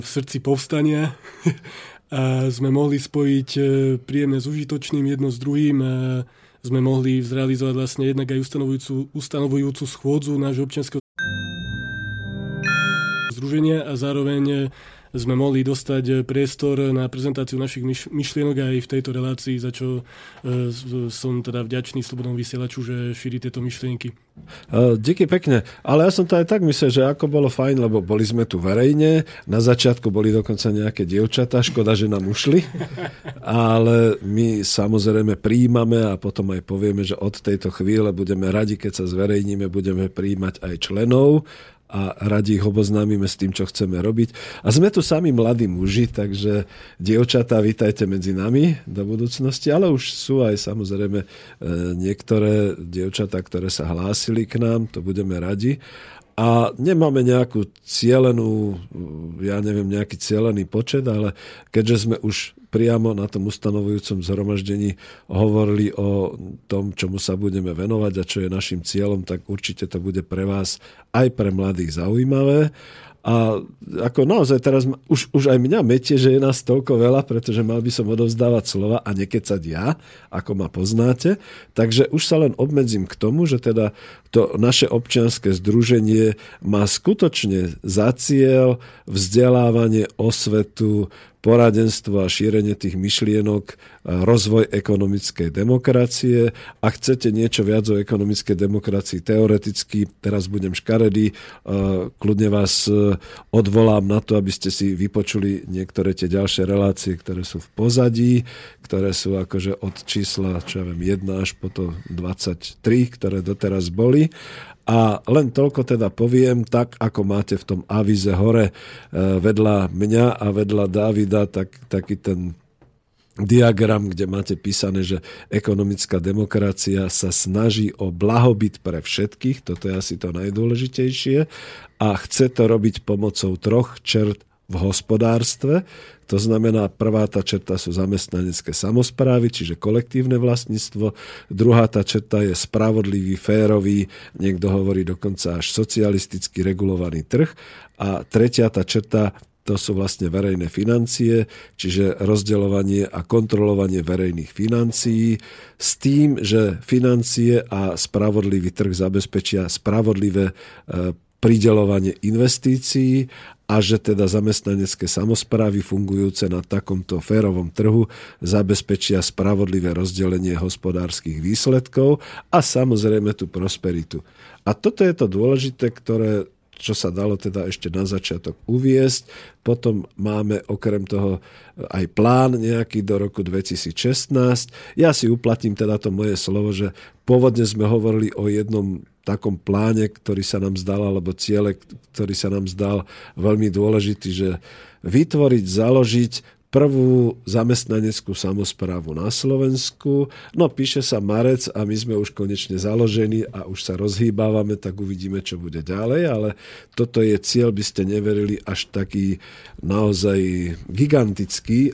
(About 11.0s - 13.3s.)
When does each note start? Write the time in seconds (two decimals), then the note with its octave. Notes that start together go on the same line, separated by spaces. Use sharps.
11.19 G1 F3 G6
11.58 B1 G#2
12.20 C3 D#3 G3
12.64 F6 A6 D#7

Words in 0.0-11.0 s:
v srdci povstania. sme mohli spojiť e, príjemné s užitočným jedno s druhým. Sme mohli zrealizovať vlastne jednak aj ustanovujúcu, ustanovujúcu schôdzu nášho občianského